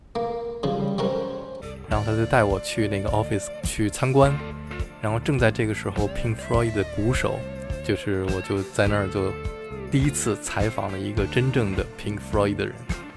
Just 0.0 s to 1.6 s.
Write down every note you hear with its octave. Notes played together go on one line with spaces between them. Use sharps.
A#3 A#4
C#3 F3 G3
G3 C#4 F#4 A#4 C5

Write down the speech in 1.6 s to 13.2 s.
然后她就带我去那个 office 去参观，然后正在这个时候，Pink Floyd 的鼓手，就是我就在那儿就 第一次采访了一个真正的 Pink Floyd 的人。